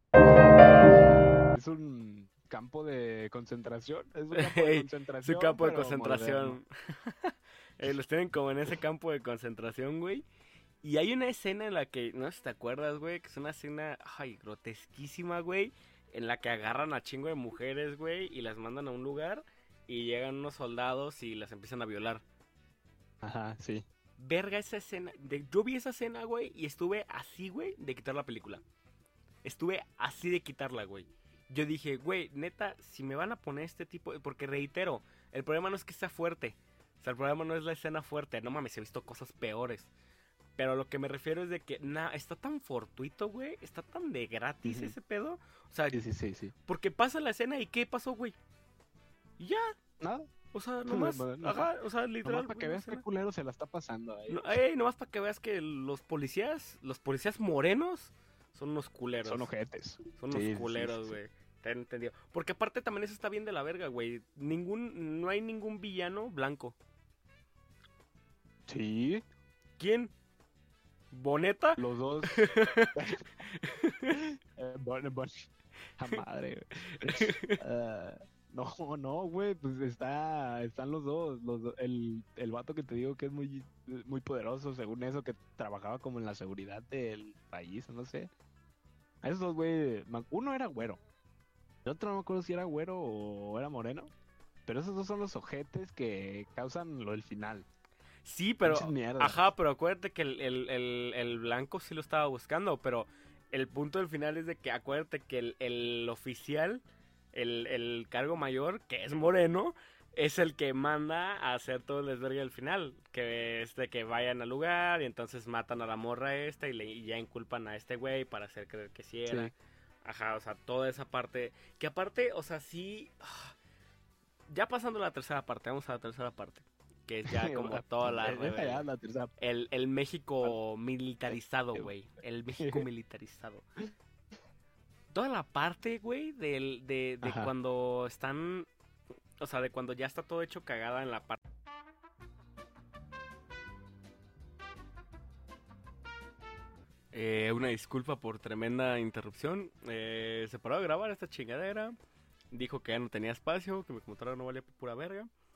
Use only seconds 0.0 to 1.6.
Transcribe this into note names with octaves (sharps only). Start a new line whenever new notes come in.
D2 C3 D#3 C5 D#5
C5 D#5
D5 F5
C2 C3 D#3